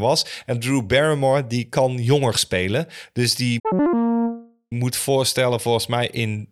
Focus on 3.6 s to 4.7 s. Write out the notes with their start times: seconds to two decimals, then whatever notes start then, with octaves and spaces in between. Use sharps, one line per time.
3.65 A4
3.72 F#3
3.79 D4
3.86 F4
3.93 A#3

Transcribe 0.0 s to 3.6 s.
was. En Drew Barrymore, die kan jonger spelen. Dus die